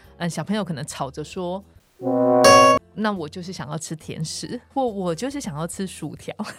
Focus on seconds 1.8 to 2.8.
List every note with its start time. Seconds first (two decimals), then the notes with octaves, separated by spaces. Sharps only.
2.02 B2 C4 F#4
2.45 C#5